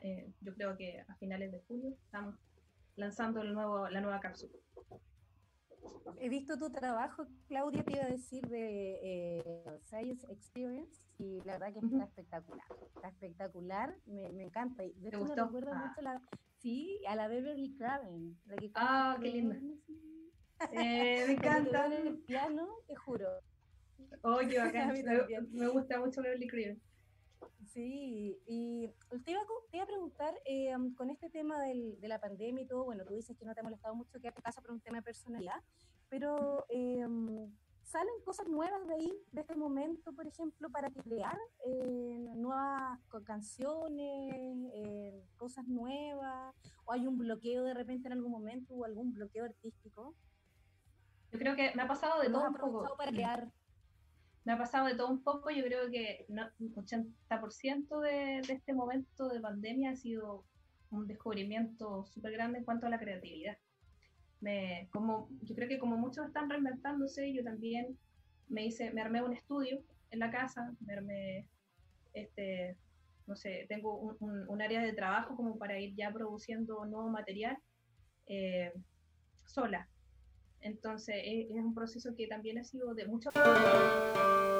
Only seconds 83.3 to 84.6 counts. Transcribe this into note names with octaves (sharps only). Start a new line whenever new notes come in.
D4
A#3
A3
G3
A3
G3